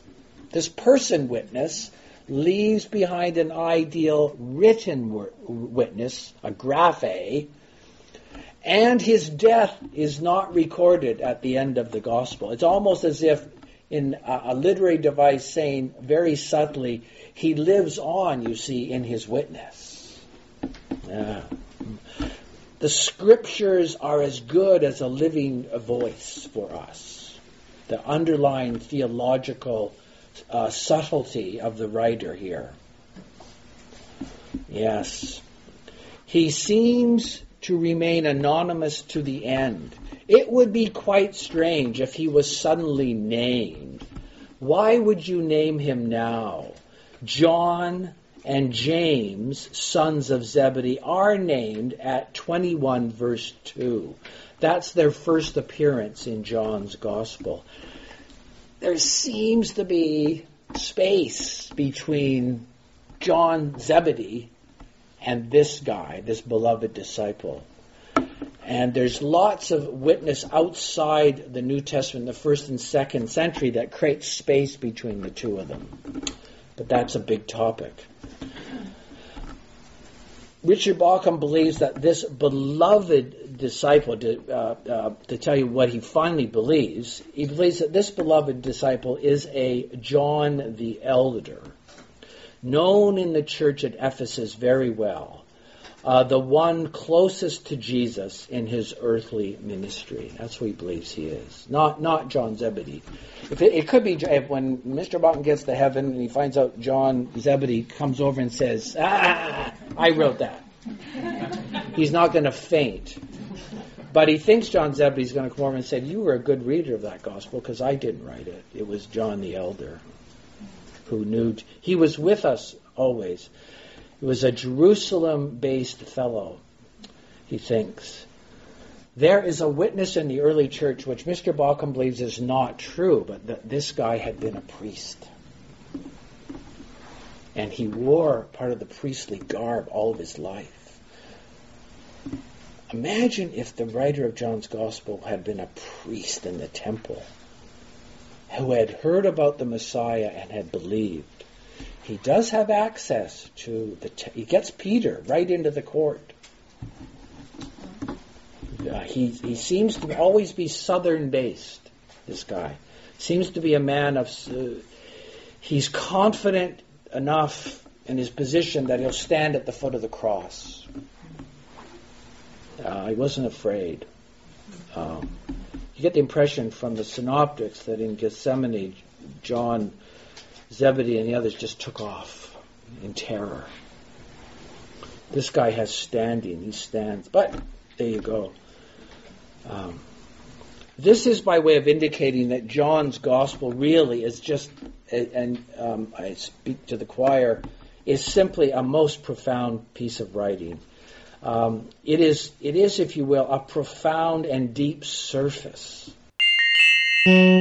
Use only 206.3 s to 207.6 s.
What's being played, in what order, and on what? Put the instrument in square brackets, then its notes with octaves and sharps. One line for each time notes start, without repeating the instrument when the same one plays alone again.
[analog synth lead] C7 [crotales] F7
[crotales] A#6
E7 F#7
[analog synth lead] F#3